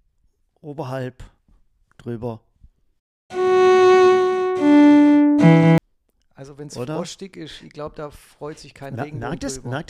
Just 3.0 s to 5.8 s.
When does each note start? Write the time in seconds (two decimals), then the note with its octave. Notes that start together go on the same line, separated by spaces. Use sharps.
3.36 F#4
4.58 D4
5.40 E3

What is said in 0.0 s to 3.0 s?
oberhalb drüber